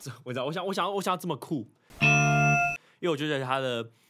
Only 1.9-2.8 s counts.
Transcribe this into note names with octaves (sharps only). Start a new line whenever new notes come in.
D2 D3 F5 D#7 E7